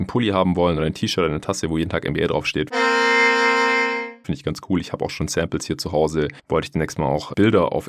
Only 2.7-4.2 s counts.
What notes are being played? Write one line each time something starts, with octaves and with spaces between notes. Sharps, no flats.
A#3 C4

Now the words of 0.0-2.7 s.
einen Pulli haben wollen oder ein T-Shirt oder eine Tasse, wo jeden Tag NBA draufsteht,